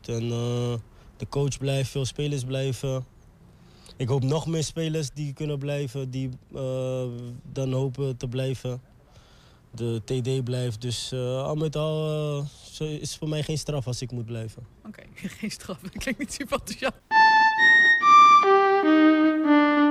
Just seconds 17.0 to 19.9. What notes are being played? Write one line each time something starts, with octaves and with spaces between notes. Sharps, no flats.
A5
A#6
D6
G4
D#4
D4